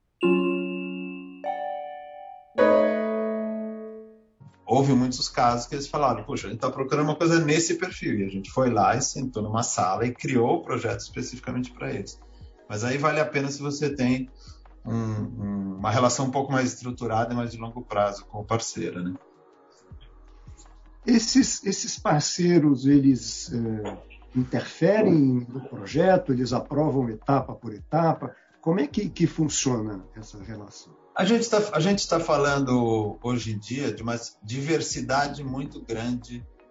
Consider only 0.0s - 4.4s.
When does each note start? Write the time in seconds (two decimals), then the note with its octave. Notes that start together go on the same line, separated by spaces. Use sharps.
0.21 F#3 C#4 F4 E7 F7
1.44 D5 F#5 G5
2.58 A3 D#4 B4 C#5